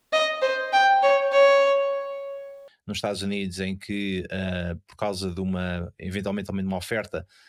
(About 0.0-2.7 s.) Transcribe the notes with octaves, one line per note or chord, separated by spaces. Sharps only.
D#5
C5
G5
C#5
C#5